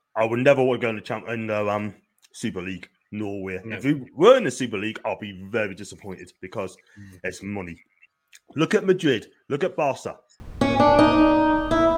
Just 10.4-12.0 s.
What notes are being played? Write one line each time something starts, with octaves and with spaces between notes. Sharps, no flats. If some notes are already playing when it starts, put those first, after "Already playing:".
C#4
D4
D#4
E4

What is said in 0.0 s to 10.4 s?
I would never want to go in the champ in the um, Super League. No way. No. If we were in the Super League, I'll be very disappointed because it's money. Look at Madrid. Look at Barca